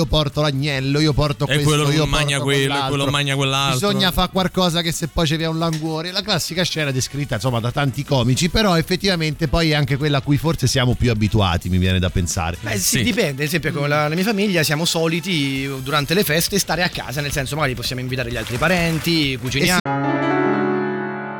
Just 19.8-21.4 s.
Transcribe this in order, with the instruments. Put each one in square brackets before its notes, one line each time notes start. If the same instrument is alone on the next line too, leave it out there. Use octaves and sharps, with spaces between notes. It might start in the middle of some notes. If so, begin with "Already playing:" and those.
[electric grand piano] C#3 [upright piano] G#4
[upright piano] D4
E4
[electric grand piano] D4
[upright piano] E4
F#4
[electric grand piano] G#3
[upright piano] F#4